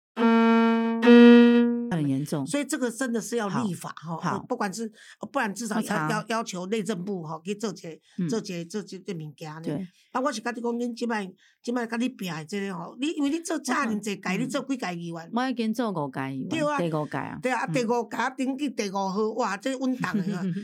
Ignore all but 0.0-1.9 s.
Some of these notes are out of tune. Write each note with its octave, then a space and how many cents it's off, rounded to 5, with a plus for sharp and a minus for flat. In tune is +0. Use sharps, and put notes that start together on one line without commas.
A#3 -35
A#3 +40